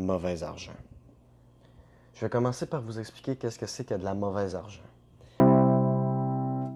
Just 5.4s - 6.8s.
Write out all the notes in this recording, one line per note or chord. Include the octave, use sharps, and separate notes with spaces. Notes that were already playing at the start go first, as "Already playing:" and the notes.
Already playing: C3 G3 C4 E4